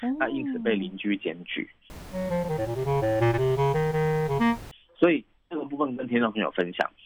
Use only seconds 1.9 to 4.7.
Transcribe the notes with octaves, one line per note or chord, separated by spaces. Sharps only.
F#3
F3
F3
D#3
A2
A#2
C3
C#3
A2
A#2
A#2
C3
C#3
D#3
D#3
C#3
A#3